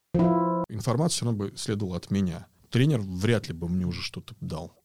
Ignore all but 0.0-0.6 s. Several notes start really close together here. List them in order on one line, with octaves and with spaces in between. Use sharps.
F3 E4 F4